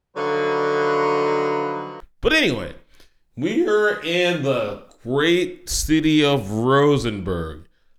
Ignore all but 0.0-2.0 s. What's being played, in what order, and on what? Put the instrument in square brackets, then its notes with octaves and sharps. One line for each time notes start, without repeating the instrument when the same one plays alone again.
[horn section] D3 F3 F#3 D#4 B4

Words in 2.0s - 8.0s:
But anyway, we are in the great city of Rosenberg.